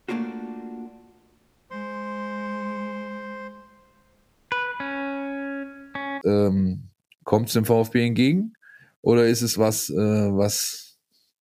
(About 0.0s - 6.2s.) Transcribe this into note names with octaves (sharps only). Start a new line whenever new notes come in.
A3 A#3 D4 F4 F#4
G#3 C5 C6
B4
C#4
C#4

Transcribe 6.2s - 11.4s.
Ähm, Kommt es dem VfB entgegen? Oder ist es was, äh, was